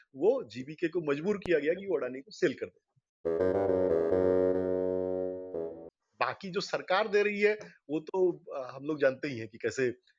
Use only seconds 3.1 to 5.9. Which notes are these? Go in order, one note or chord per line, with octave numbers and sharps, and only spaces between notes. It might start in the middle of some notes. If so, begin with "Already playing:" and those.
E2
F#2
G2
F#2
E2
F#2
F#2
E2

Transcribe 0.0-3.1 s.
वो जीबीके को मजबूर किया गया कि वो अडानी को सेल कर दे।